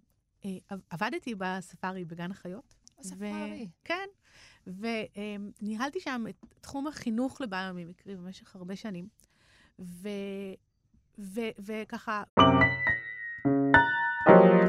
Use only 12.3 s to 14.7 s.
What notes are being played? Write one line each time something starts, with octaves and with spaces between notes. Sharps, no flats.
F#2 C3 D6 F#7
B6
A#6
C#3
A#5 F#6 A6
F3 F#3 A#3 F4 G4 D#5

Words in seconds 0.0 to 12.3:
אה, עב- עבדתי בספארי בגן החיות. בספארי. ו- כן, וניהלתי שם את תחום החינוך לביומימיקרי במשך הרבה שנים. ו... ו- וככה,